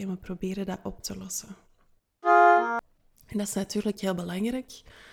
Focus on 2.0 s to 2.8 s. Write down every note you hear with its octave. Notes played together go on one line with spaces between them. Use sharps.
F4 G#4
A#3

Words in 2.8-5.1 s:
En dat is natuurlijk heel belangrijk.